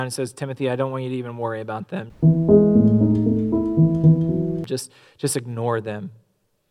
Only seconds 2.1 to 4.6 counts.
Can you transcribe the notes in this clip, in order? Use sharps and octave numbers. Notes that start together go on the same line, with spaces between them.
E3
G#3
A2
D#4
A3
E4
E3
E3
F#3